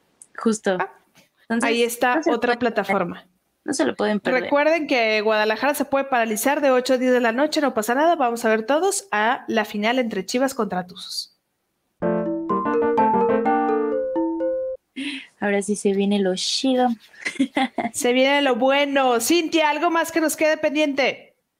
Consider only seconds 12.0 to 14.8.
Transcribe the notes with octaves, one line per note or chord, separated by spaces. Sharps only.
F3 A3 D5
E4
G3 A#3 C6
A#3 D4
A#4
A#3 D4
A3 C4 A5
G3 A#3
A#4
A3 C4
A#3 D4 G5
A4
C5
E4
C5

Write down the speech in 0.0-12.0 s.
justo. Ah, ahí está otra plataforma. No se lo pueden perder. Recuerden que Guadalajara se puede paralizar de 8 a 10 de la noche, no pasa nada. Vamos a ver todos a la final entre Chivas contra Tuzos.